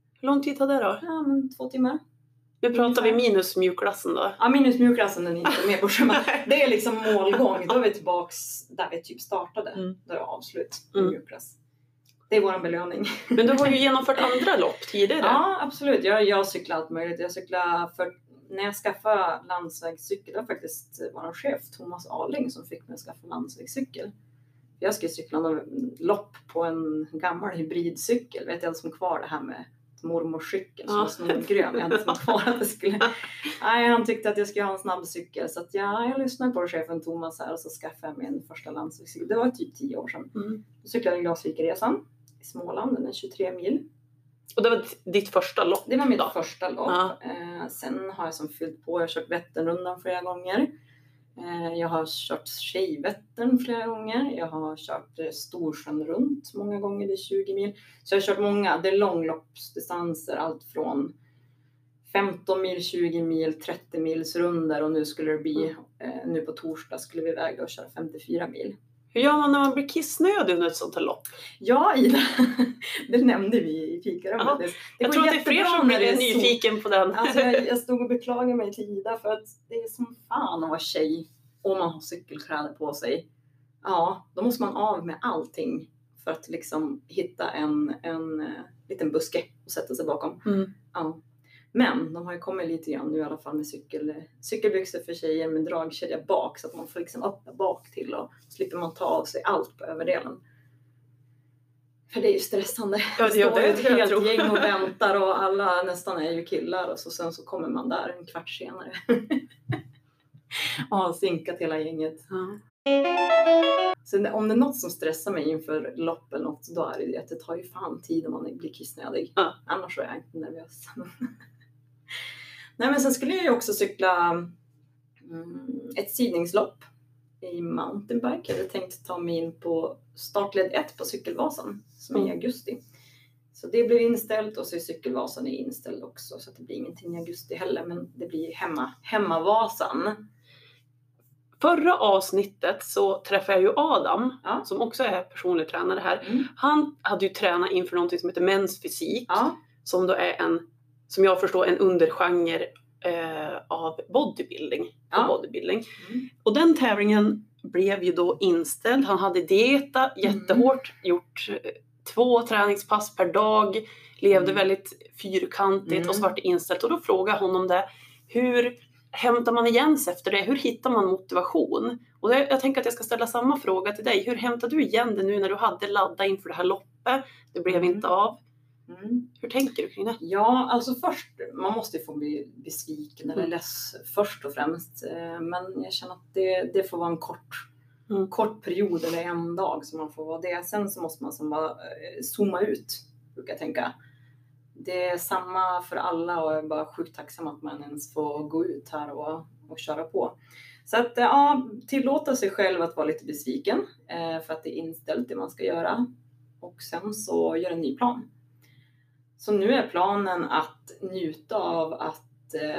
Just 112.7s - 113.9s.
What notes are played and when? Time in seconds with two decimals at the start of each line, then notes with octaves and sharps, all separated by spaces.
112.86 C#4
113.04 F4
113.17 A5
113.30 E5
113.46 E4
113.63 C#5
113.78 F#4